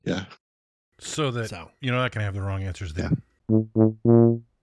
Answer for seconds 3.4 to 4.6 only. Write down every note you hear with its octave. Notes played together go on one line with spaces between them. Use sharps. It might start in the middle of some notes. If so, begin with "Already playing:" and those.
A2
A2
A#2